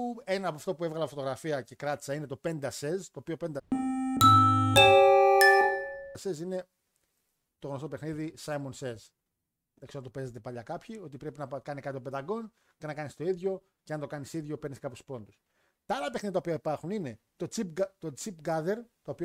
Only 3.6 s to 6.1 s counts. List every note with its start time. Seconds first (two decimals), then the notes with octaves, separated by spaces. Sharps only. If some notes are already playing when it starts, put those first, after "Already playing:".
3.72 C4
4.21 G#2 C4 E6
4.76 G4 C#5 G5 G#5 E7
5.41 A6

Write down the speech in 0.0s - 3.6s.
ένα από αυτό που έβγαλα φωτογραφία και κράτησα είναι το Penta Says, το οποίο Penta